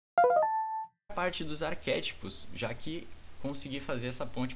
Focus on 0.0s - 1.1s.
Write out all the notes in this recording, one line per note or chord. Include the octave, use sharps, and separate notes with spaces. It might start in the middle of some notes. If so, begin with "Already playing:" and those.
F5
B4
F5
D#5
A5